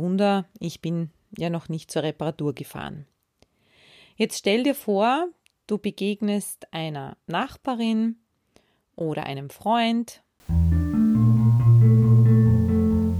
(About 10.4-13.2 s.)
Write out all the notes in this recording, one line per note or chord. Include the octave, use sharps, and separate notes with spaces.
E2
D4
A3
A#2
A#2
A#2
A3
A#2
A3
F2
A3
F2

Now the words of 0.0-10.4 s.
Wunder, ich bin ja noch nicht zur Reparatur gefahren. Jetzt stell dir vor, du begegnest einer Nachbarin oder einem Freund